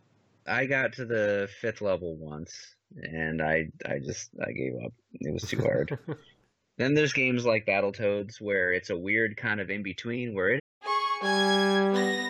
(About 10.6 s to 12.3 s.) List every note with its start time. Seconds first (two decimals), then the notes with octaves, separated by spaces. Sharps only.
10.84 G#4 C#6
11.24 G3 G#5 G#6
11.92 B3 A#6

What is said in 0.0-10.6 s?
I got to the fifth level once, and I I just I gave up. It was too hard. then there's games like Battletoads where it's a weird kind of in between where it